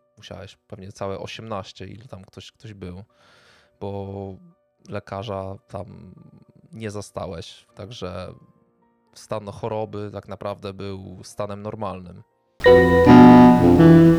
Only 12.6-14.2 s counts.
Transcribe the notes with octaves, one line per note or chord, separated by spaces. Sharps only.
F2 F#4 B4 A#6
B2 F3 G#3 D4
F2
E3